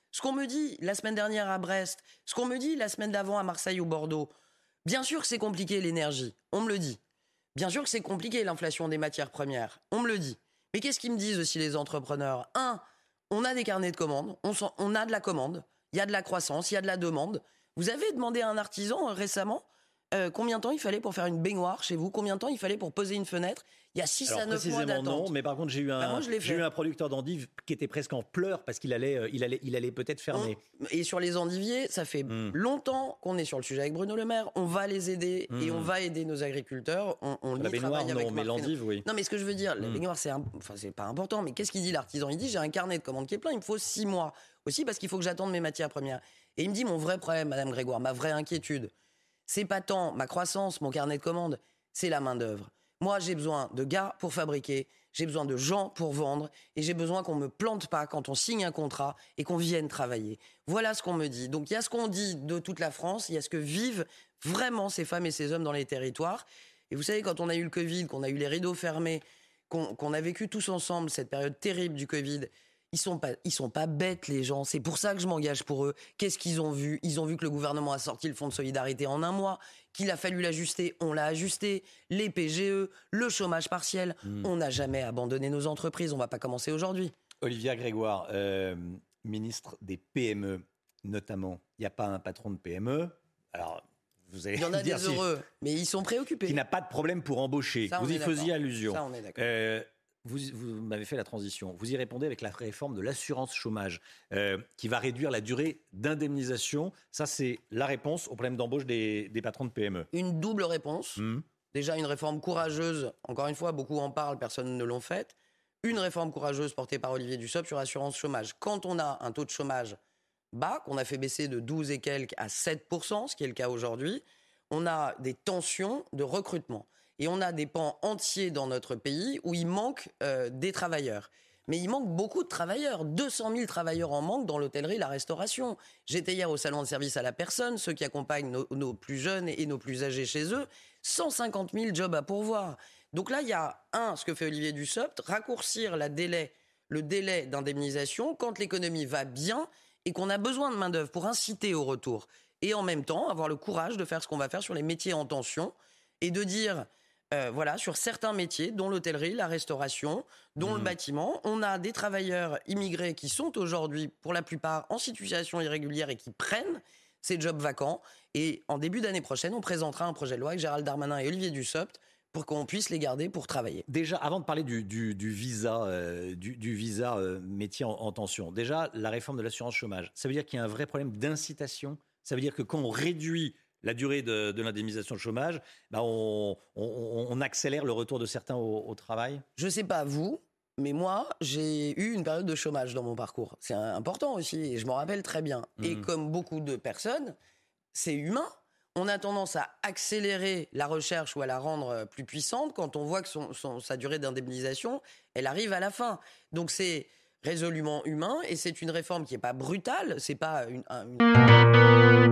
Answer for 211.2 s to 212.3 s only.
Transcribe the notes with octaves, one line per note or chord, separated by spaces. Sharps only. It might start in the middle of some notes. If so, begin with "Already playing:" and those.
Already playing: A#3
B2
A#2 B3
B3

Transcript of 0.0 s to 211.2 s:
Ce qu'on me dit la semaine dernière à Brest, ce qu'on me dit la semaine d'avant à Marseille ou Bordeaux, bien sûr que c'est compliqué l'énergie, on me le dit. Bien sûr que c'est compliqué l'inflation des matières premières, on me le dit. Mais qu'est-ce qu'ils me disent aussi les entrepreneurs? Un, on a des carnets de commandes, on, a de la commande, il y a de la croissance, il y a de la demande. Vous avez demandé à un artisan euh, récemment euh, combien de temps il fallait pour faire une baignoire chez vous, combien de temps il fallait pour poser une fenêtre? Il y a 6 Alors à 9 mois précisément d'attente. non, mais par contre j'ai eu Bah, un, moi, j'ai eu un producteur d'endives qui était presque en pleurs parce qu'il allait, euh, il allait, il allait peut-être fermer. Et sur les endiviers, ça fait Mm. longtemps qu'on est sur le sujet avec Bruno Le Maire. On va les aider et Mm. on va aider nos agriculteurs. On, on La y baignoire travaille avec mais l'endive oui. Non, mais ce que je veux dire, la Mm. baignoire, c'est un- enfin, c'est pas important, mais qu'est-ce qu'il dit l'artisan? Il dit j'ai un carnet de commandes qui est plein, il me faut six mois. Aussi parce qu'il faut que j'attende mes matières premières. Et il me dit mon vrai problème, Madame Grégoire, ma vraie inquiétude, c'est pas tant ma croissance, mon carnet de commandes, c'est la main-d'œuvre. Moi, j'ai besoin de gars pour fabriquer, j'ai besoin de gens pour vendre, et j'ai besoin qu'on me plante pas quand on signe un contrat et qu'on vienne travailler. Voilà ce qu'on me dit. Donc il y a ce qu'on dit de toute la France, il y a ce que vivent vraiment ces femmes et ces hommes dans les territoires. Et vous savez, quand on a eu le Covid, qu'on a eu les rideaux fermés, qu'on a vécu tous ensemble cette période terrible du Covid, ils sont pas, ils sont pas bêtes les gens. C'est pour ça que je m'engage pour eux. Qu'est-ce qu'ils ont vu? Ils ont vu que le gouvernement a sorti le fonds de solidarité en un mois, qu'il a fallu l'ajuster, on l'a ajusté. Les PGE, le chômage partiel, on n'a jamais abandonné nos entreprises. On va pas commencer aujourd'hui. Olivia Grégoire, euh, ministre des PME notamment. Il n'y a pas un patron de PME. Alors vous allez Il y en a des si- heureux, mais ils sont préoccupés. qui n'a pas de problème pour embaucher. Ça, vous y faisiez allusion. Ça, on est d'accord. Euh, vous, vous m'avez fait la transition. Vous y répondez avec la réforme de l'assurance chômage, euh, qui va réduire la durée d'indemnisation. Ça, c'est la réponse au problème d'embauche des, des patrons de PME. Une double réponse. Hmm. Déjà une réforme courageuse, encore une fois, beaucoup en parlent, personne ne l'ont faite. Une réforme courageuse portée par Olivier Dussopt sur l'assurance chômage. Quand on a un taux de chômage bas, qu'on a fait baisser de 12 et quelques à 7%, ce qui est le cas aujourd'hui, on a des tensions de recrutement. Et on a des pans entiers dans notre pays où il manque euh, des travailleurs. Mais il manque beaucoup de travailleurs. 200 000 travailleurs en manque dans l'hôtellerie la restauration. J'étais hier au salon de service à la personne, ceux qui accompagnent nos, nos plus jeunes et nos plus âgés chez eux. 150 000 jobs à pourvoir. Donc là, il y a, un, ce que fait Olivier Dussopt, raccourcir la délai, le délai d'indemnisation quand l'économie va bien et qu'on a besoin de main-d'œuvre pour inciter au retour. Et en même temps, avoir le courage de faire ce qu'on va faire sur les métiers en tension et de dire, euh, voilà, sur certains métiers, dont l'hôtellerie, la restauration, dont le bâtiment, on a des travailleurs immigrés qui sont aujourd'hui, pour la plupart, en situation irrégulière et qui prennent ces jobs vacants. Et en début d'année prochaine, on présentera un projet de loi avec Gérald Darmanin et Olivier Dussopt pour qu'on puisse les garder pour travailler. Déjà, avant de parler du, du- du visa, euh, du, du visa euh, métier en, en tension, déjà, la réforme de l'assurance chômage, ça veut dire qu'il y a un vrai problème d'incitation. Ça veut dire que quand on réduit la durée de, de l'indemnisation de chômage, bah, on, on- on accélère le retour de certains au, au travail? Je sais pas vous, mais moi, j'ai eu une période de chômage dans mon parcours. C'est important aussi, et je m'en rappelle très bien. Et Mhm. comme beaucoup de personnes, c'est humain. On a tendance à accélérer la recherche ou à la rendre euh, plus puissante quand on voit que son- son- sa durée d'indemnisation, elle arrive à la fin. Donc c'est résolument humain et c'est une réforme qui n'est pas brutale, c'est pas une, un- une